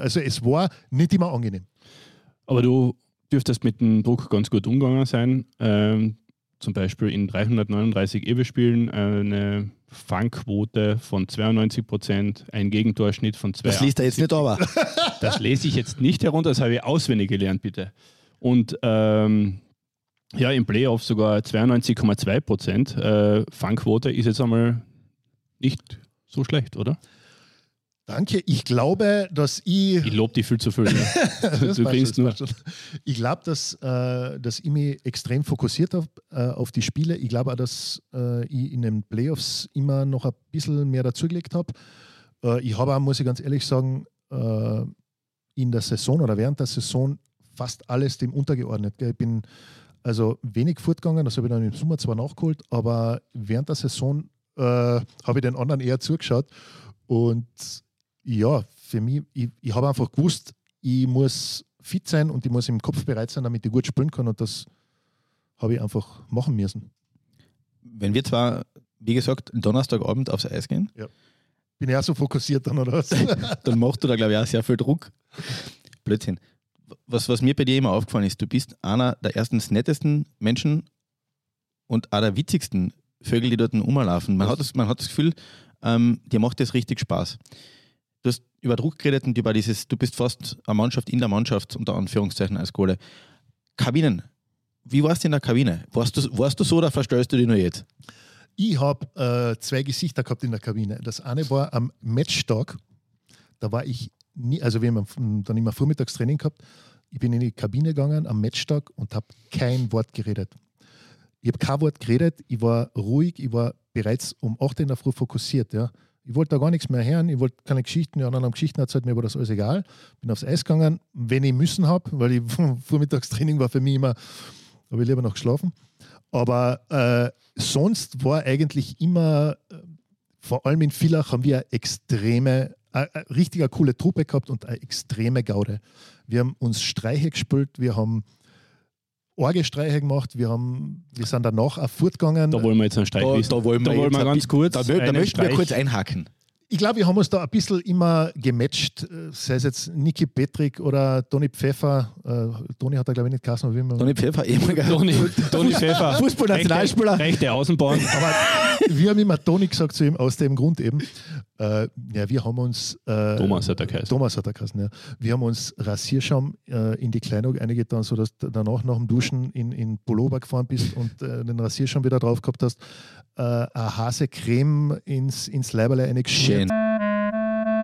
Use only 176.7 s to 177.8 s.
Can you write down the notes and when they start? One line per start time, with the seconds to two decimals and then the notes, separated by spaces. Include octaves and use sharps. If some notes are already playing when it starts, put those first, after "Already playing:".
Already playing: A3
176.99 G#3
177.32 A3
177.65 A3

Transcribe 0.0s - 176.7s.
Also es war nicht immer angenehm. Aber du dürftest mit dem Druck ganz gut umgegangen sein. Ähm, zum Beispiel in 339 Ewe-Spielen eine Fangquote von 92 Prozent, ein Gegentorschnitt von 2. Das liest er jetzt nicht aber. Das lese ich jetzt nicht herunter, das habe ich auswendig gelernt, bitte. Und ähm, ja, im Playoff sogar 92,2 Prozent. Äh, Fangquote ist jetzt einmal nicht so schlecht, oder? Danke. Ich glaube, dass ich. Ich lobe dich viel zu viel. Das du schon, nur. Ich glaube, dass, äh, dass ich mich extrem fokussiert habe äh, auf die Spiele. Ich glaube auch, dass äh, ich in den Playoffs immer noch ein bisschen mehr dazugelegt habe. Äh, ich habe auch, muss ich ganz ehrlich sagen, äh, in der Saison oder während der Saison fast alles dem untergeordnet. Gell. Ich bin Also wenig fortgegangen, das habe ich dann im Sommer zwar nachgeholt, aber während der Saison äh, habe ich den anderen eher zugeschaut. Und ja, für mich, ich, ich habe einfach gewusst, ich muss fit sein und ich muss im Kopf bereit sein, damit ich gut spielen kann. Und das habe ich einfach machen müssen. Wenn wir zwar, wie gesagt, Donnerstagabend aufs Eis gehen, Bin ich auch so fokussiert dann oder was? dann machst du da, glaube ich, auch sehr viel Druck. Blödsinn. Was, was mir bei dir immer aufgefallen ist, du bist einer der erstens nettesten Menschen und auch der witzigsten Vögel, die dort rumlaufen. Man, hat das, man hat das Gefühl, ähm, dir macht das richtig Spaß. Über Druck geredet und über dieses, du bist fast eine Mannschaft in der Mannschaft, unter Anführungszeichen als Kohle. Kabinen. Wie warst du in der Kabine? Warst du, warst du so oder verstellst du dich nur jetzt? Ich habe äh, zwei Gesichter gehabt in der Kabine. Das eine war am Matchtag. Da war ich nie, also wir haben dann immer Vormittagstraining gehabt. Ich bin in die Kabine gegangen am Matchtag und habe kein Wort geredet. Ich habe kein Wort geredet. Ich war ruhig. Ich war bereits um 8 Uhr in der Früh fokussiert. Ja. Ich wollte da gar nichts mehr hören. Ich wollte keine Geschichten. Anderen haben Geschichten erzählt. Mir war das alles egal. Bin aufs Eis gegangen, wenn ich müssen habe, weil ich Vormittagstraining war für mich immer, habe ich lieber noch geschlafen. Aber äh, sonst war eigentlich immer, äh, vor allem in Villach haben wir eine extreme, äh, äh, richtig coole Truppe gehabt und eine extreme Gaude. Wir haben uns Streiche gespielt, wir haben Orgestreiche gemacht, wir, haben, wir sind danach auch fortgegangen. Da wollen wir jetzt einen Streich Da, wissen. da wollen wir, Da wollen jetzt wir ein ganz kurz Da, da möchten wir Streich- kurz einhaken. Ich glaube, wir haben uns da ein bisschen immer gematcht, äh, sei es jetzt Niki Petrik oder Toni Pfeffer. Äh, Toni hat da, glaube ich, nicht Kassen, wie man. Toni Pfeffer, ehemaliger Toni, Toni Pfeffer. Fußballnationalspieler. Rechte, rechte Außenbahn. Aber wir haben immer Toni gesagt zu ihm, aus dem Grund eben. Äh, ja, wir haben uns. Äh, Thomas hat er geheißen. Thomas hat er geheißen, ja. Wir haben uns Rasierschaum äh, in die Kleidung eingetan, sodass du danach nach dem Duschen in, in Pullover gefahren bist und äh, den Rasierschaum wieder drauf gehabt hast. Äh, eine Hasecreme ins, ins Leiberle eingeschmiert.